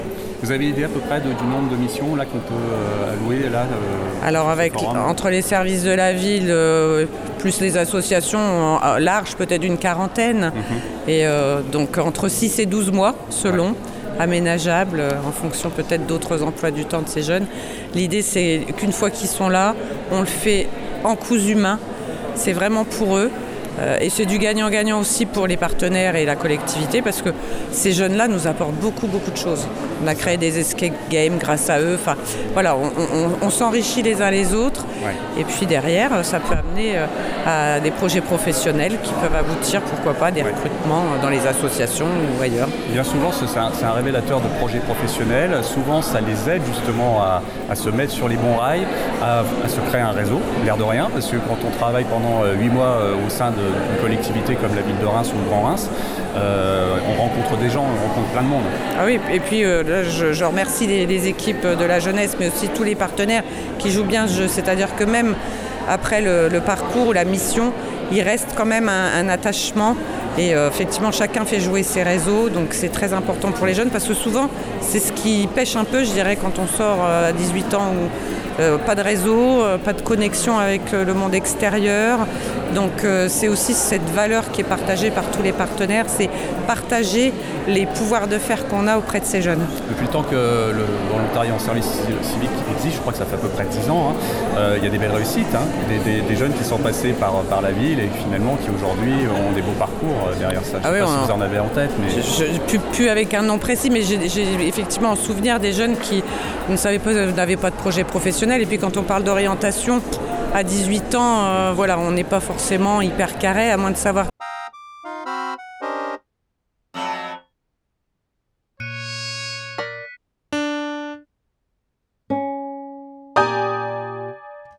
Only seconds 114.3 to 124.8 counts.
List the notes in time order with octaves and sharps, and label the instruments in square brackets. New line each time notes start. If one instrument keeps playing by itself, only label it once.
[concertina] F5 G5 A#5 D#6 E6
D6
D#4 F4 F5
C4 F#4 C5 B5 E6 F6
F#5
C#4 D4 G4 A#4 C5 D#5
[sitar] F2 F#3 A3
[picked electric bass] A#2 [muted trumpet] C#5 [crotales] F#6 C#7 D#7
[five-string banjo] A#4 D5 [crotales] B6
[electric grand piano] D4
[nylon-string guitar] C#4
[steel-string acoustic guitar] A#2 G4 [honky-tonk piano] D5 G#5 [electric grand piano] A#5 D#6 G6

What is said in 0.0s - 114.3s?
Vous avez idée à peu près du nombre de missions là qu'on peut euh, allouer là euh, Alors avec entre les services de la ville euh, plus les associations large peut-être une quarantaine mhm. et donc entre 6 et 12 mois selon. aménageable en fonction peut-être d'autres emplois du temps de ces jeunes. L'idée c'est qu'une fois qu'ils sont là, on le fait en coups humains. C'est vraiment pour eux et c'est du gagnant-gagnant aussi pour les partenaires et la collectivité parce que ces jeunes-là nous apportent beaucoup, beaucoup de choses. On a créé des escape games grâce à eux. Enfin, voilà, on, on- on s'enrichit les uns les autres. Ouais. Et puis derrière, ça peut amener euh, à des projets professionnels qui peuvent aboutir, pourquoi pas, à des Ouais. recrutements dans les associations ou ailleurs. Bien souvent, c'est un, révélateur de projets professionnels. Souvent, ça les aide justement à, à se mettre sur les bons rails, à, à se créer un réseau, l'air de rien, parce que quand on travaille pendant euh, huit mois euh, au sein de- d'une collectivité comme la ville de Reims ou le Grand Reims, euh, on rencontre des gens, on rencontre plein de monde. Ah oui, et puis euh, je, remercie les, équipes de la jeunesse, mais aussi tous les partenaires qui jouent bien ce jeu. C'est-à-dire que même après le, parcours ou la mission, il reste quand même un, attachement. Et euh, effectivement, chacun fait jouer ses réseaux, donc c'est très important pour les jeunes parce que souvent, c'est ce qui pêche un peu, je dirais, quand on sort à 18 ans où pas de réseau, pas de connexion avec le monde extérieur. Donc euh, c'est aussi cette valeur qui est partagée par tous les partenaires, c'est partager les pouvoirs de faire qu'on a auprès de ces jeunes. Depuis le temps que le volontariat en service civique existe, je crois que ça fait à peu près 10 ans, hein, euh, il y a des belles réussites, hein, des, des- des jeunes qui sont passés par, par la ville et finalement qui aujourd'hui ont des beaux parcours euh, derrière ça. Je Ah ne sais oui, pas on si vous en avez en tête, mais... Je, je- plus, plus avec un nom précis, mais j'ai j'ai effectivement en souvenir des jeunes qui ne savaient pas, n'avaient pas de projet professionnel. Et puis quand on parle d'orientation, à 18 ans, euh, voilà, on n'est pas forcément hyper carré, à moins de savoir